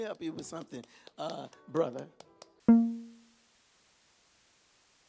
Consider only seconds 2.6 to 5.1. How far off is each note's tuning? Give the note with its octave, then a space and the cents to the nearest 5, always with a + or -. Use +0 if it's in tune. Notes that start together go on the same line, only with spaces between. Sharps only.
A#3 -15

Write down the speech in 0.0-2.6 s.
me help you with something, uh, brother.